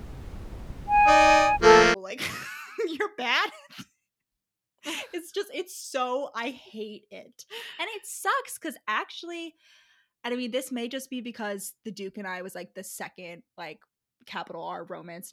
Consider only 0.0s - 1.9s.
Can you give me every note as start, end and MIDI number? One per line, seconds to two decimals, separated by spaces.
0.88 1.56 80
1.07 1.47 63
1.07 1.47 74
1.07 1.47 87
1.62 1.92 53
1.62 1.92 57
1.62 1.92 58
1.62 1.81 69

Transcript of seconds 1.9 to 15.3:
like you're bad. it's just it's so I hate it. And it sucks because actually, and I mean, this may just be because The Duke and I was like the second like capital R romance